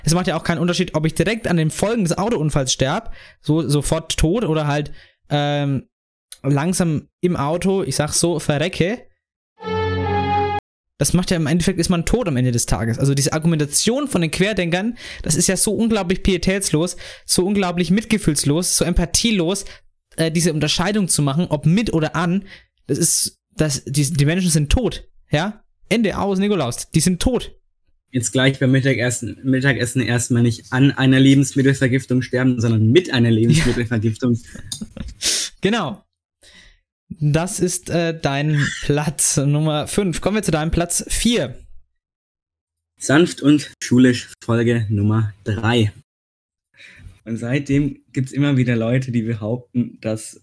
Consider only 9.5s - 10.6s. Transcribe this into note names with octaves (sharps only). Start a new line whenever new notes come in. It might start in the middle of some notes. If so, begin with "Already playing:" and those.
F#2 C#3 F#3 A4
G#4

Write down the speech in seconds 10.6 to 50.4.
das macht ja im Endeffekt ist man tot am Ende des Tages. Also diese Argumentation von den Querdenkern, das ist ja so unglaublich pietätslos, so unglaublich mitgefühlslos, so empathielos, äh, diese Unterscheidung zu machen, ob mit oder an. Das ist, das, die, die Menschen sind tot, ja? Ende aus, Nikolaus, die sind tot. Jetzt gleich beim Mittagessen, Mittagessen erstmal nicht an einer Lebensmittelvergiftung sterben, sondern mit einer Lebensmittelvergiftung. genau. Das ist äh, dein Platz Nummer 5. Kommen wir zu deinem Platz 4. Sanft und schulisch Folge Nummer 3. Und seitdem gibt es immer wieder Leute, die behaupten, dass